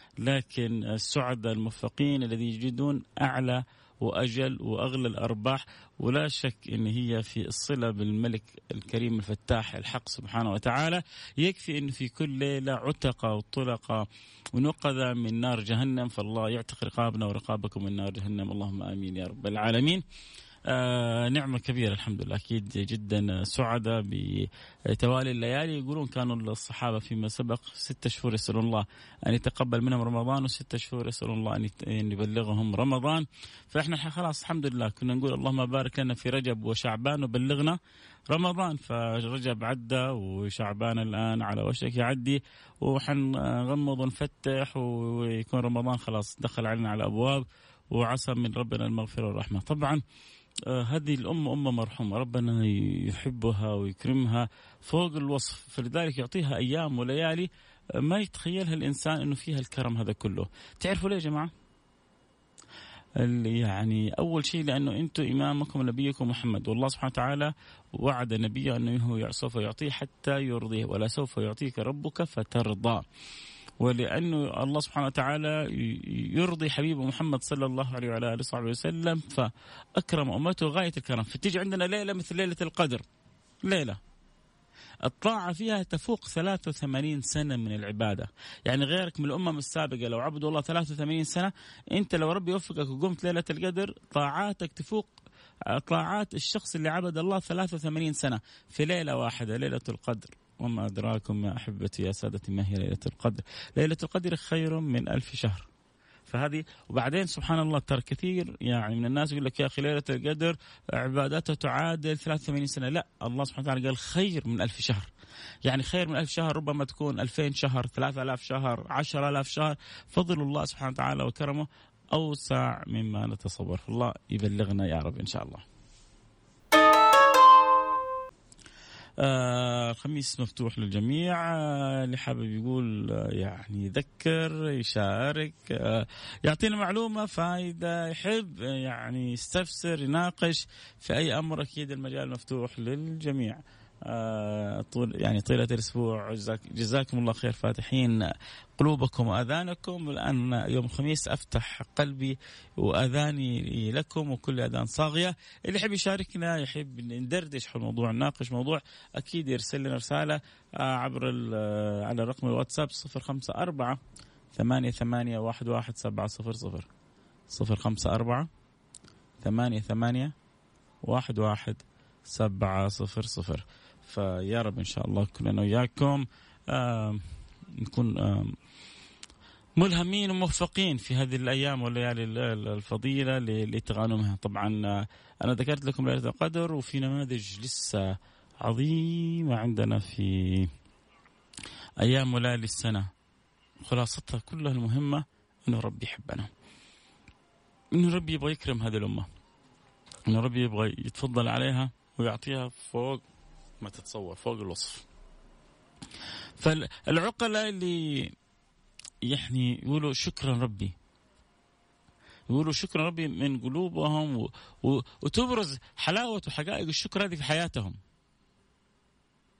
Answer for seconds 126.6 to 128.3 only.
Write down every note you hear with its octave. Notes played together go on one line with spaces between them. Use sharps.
D#4 A4 D#5
E5
C#5
C5